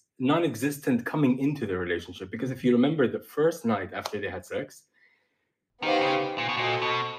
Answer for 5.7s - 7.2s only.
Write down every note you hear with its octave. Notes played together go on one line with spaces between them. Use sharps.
D#3 B3 D#4 G4 C5 F5
C#3
A#2
B2
A#2 F#4 A4 C5 D#5
B2